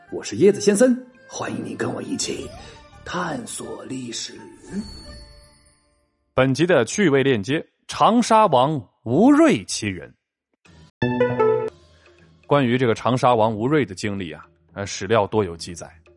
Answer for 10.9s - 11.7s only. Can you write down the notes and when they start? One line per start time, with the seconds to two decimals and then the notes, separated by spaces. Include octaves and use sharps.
11.02 B2 A5
11.20 B4
11.30 B2
11.39 A4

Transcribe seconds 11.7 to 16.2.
关于这个长沙王吴瑞的经历啊，呃，史料多有记载。